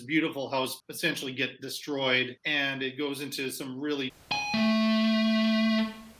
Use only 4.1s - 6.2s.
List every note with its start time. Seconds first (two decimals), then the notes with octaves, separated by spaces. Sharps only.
4.32 G#5
4.54 A3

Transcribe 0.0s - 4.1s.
beautiful house essentially get destroyed, and it goes into some really